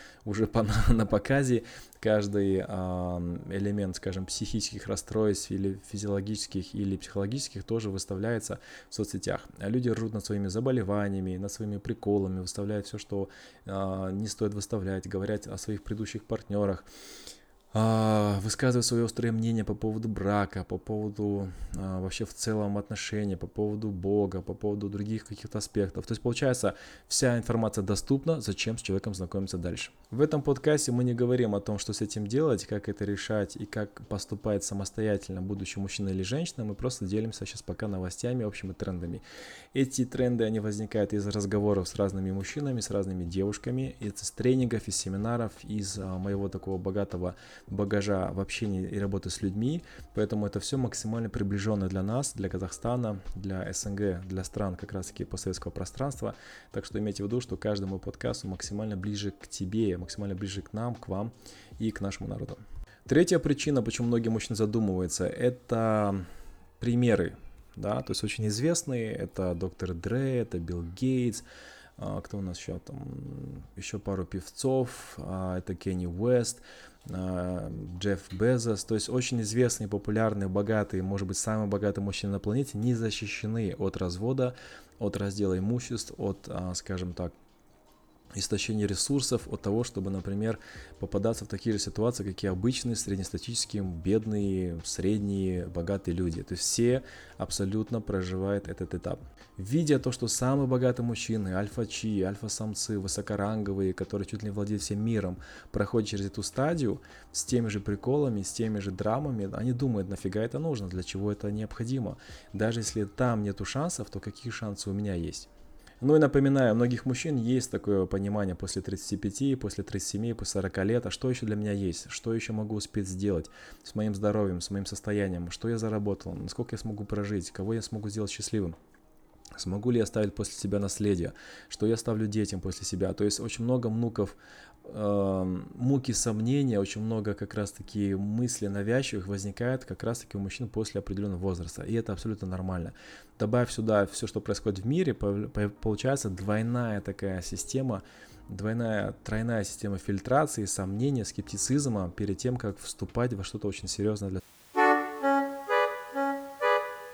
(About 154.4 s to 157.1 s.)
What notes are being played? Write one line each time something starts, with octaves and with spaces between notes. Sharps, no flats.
D4 F#4 A4 D5
C#4
G#4 B4 D5
C#4
G#4 B4 D5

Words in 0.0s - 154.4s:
уже по, на показе, каждый э, элемент, скажем, психических расстройств или физиологических или психологических тоже выставляется в соцсетях. Люди ржут над своими заболеваниями, над своими приколами, выставляют все, что э, не стоит выставлять, говорят о своих предыдущих партнерах, а, высказывать свое острое мнение по поводу брака, по поводу а, вообще в целом отношений, по поводу Бога, по поводу других каких-то аспектов. То есть получается, вся информация доступна, зачем с человеком знакомиться дальше. В этом подкасте мы не говорим о том, что с этим делать, как это решать и как поступать самостоятельно будущий мужчина или женщина, мы просто делимся сейчас пока новостями, общими трендами. Эти тренды, они возникают из разговоров с разными мужчинами, с разными девушками, из тренингов, из семинаров, из а, моего такого богатого багажа в общении и работы с людьми, поэтому это все максимально приближенно для нас, для Казахстана, для СНГ, для стран как раз таки постсоветского пространства, так что имейте в виду, что каждый мой максимально ближе к тебе, максимально ближе к нам, к вам и к нашему народу. Третья причина, почему многие мужчины задумываются, это примеры да, то есть очень известные, это доктор Дре, это Билл Гейтс, а, кто у нас еще там, еще пару певцов, а, это Кенни Уэст, Джефф Безос, то есть очень известные, популярные, богатые, может быть, самые богатые мужчины на планете не защищены от развода, от раздела имуществ, от, скажем так, истощение ресурсов от того, чтобы, например, попадаться в такие же ситуации, какие обычные среднестатические, бедные, средние, богатые люди. То есть все абсолютно проживают этот этап. Видя то, что самые богатые мужчины, альфа-чи, альфа-самцы, высокоранговые, которые чуть ли не владеют всем миром, проходят через эту стадию с теми же приколами, с теми же драмами, они думают, нафига это нужно, для чего это необходимо. Даже если там нету шансов, то какие шансы у меня есть? Ну и напоминаю, у многих мужчин есть такое понимание после 35, после 37, после 40 лет, а что еще для меня есть, что еще могу успеть сделать с моим здоровьем, с моим состоянием, что я заработал, насколько я смогу прожить, кого я смогу сделать счастливым. Смогу ли я оставить после себя наследие? Что я оставлю детям после себя? То есть очень много внуков, муки сомнения, очень много как раз-таки мыслей навязчивых возникает как раз-таки у мужчин после определенного возраста. И это абсолютно нормально. Добавь сюда все, что происходит в мире, получается двойная такая система двойная, тройная система фильтрации, сомнения, скептицизма перед тем, как вступать во что-то очень серьезное для